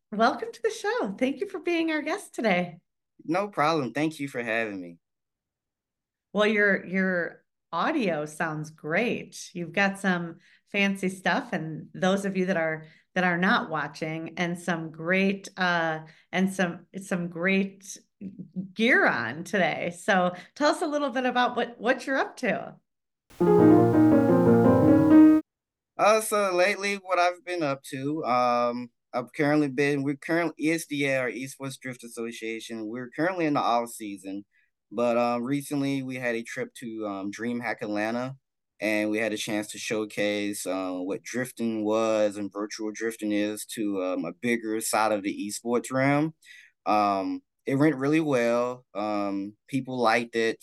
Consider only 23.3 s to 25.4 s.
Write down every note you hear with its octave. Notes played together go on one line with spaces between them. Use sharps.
F3
G#4
A#2 D#4
F4
A#2
A#2 D#4
A#2 C#4
F3 C4
A#2 A#3
G2 C4
D#3
C#4
D#3
D#4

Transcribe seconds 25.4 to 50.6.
Uh, so lately, what I've been up to, um, I've currently been we're currently ESDA or Esports Drift Association. We're currently in the off season. But um, recently we had a trip to um, DreamHack Atlanta, and we had a chance to showcase uh, what drifting was and virtual drifting is to um, a bigger side of the esports realm. Um, it went really well. Um, people liked it.